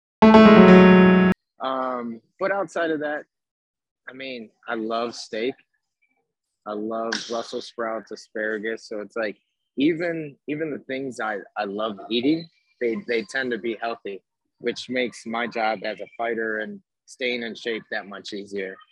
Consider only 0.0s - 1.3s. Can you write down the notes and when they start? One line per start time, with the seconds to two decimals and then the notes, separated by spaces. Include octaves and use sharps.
0.22 A3
0.34 A3
0.45 G#3
0.56 F#3
0.68 F#3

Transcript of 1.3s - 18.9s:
Um, but outside of that, I mean, I love steak. I love Brussels sprouts, asparagus. So it's like even even the things I, I love eating, they they tend to be healthy, which makes my job as a fighter and staying in shape that much easier,